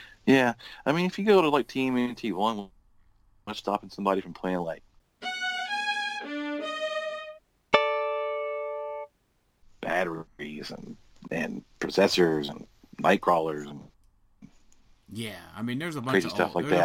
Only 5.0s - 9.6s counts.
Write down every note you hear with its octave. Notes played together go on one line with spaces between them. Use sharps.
F#5
G#5
D4
D#5
A4 D5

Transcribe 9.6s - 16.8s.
batteries and and processors and night crawlers and yeah, I mean, there's a bunch of stuff old, like there's that.